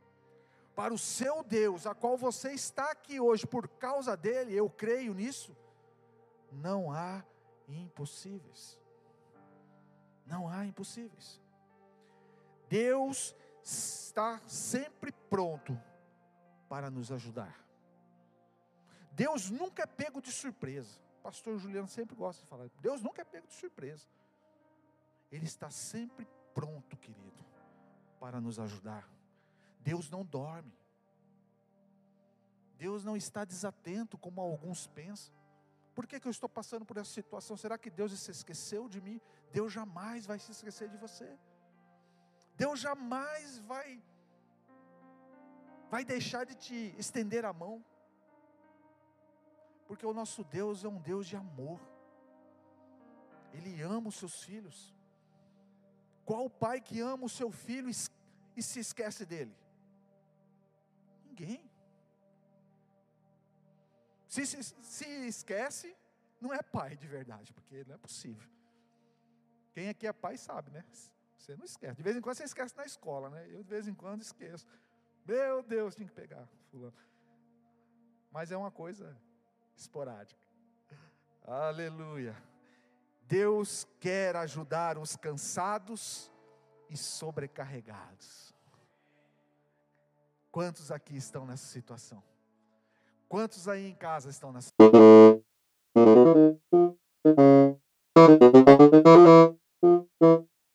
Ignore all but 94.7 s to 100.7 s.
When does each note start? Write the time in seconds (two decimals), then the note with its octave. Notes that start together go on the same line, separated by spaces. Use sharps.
94.79 A2
94.93 A#2
94.99 A2
95.96 A#2
96.05 A2
96.15 B2
96.25 E3
96.34 D#3
96.73 F3
97.25 D#3
97.38 C#3
98.16 E3
98.28 D#3
98.41 B2
98.54 C3
98.67 C#3
98.79 D3
98.92 D#3
99.05 E3
99.16 F3
99.26 E3
99.83 F3
100.22 E3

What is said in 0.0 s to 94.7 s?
Para o seu Deus, a qual você está aqui hoje por causa dele, eu creio nisso, não há impossíveis. Não há impossíveis. Deus está sempre pronto para nos ajudar. Deus nunca é pego de surpresa. O pastor Juliano sempre gosta de falar. Deus nunca é pego de surpresa. Ele está sempre pronto, querido, para nos ajudar. Deus não dorme. Deus não está desatento como alguns pensam. Por que, que eu estou passando por essa situação? Será que Deus se esqueceu de mim? Deus jamais vai se esquecer de você. Deus jamais vai vai deixar de te estender a mão. Porque o nosso Deus é um Deus de amor. Ele ama os seus filhos. Qual pai que ama o seu filho e se esquece dele? Ninguém. Se, se, se esquece, não é pai de verdade, porque não é possível. Quem aqui é pai sabe, né? Você não esquece. De vez em quando você esquece na escola, né? Eu de vez em quando esqueço. Meu Deus, tinha que pegar fulano. Mas é uma coisa esporádica. Aleluia. Deus quer ajudar os cansados e sobrecarregados. Quantos aqui estão nessa situação? Quantos aí em casa estão nessa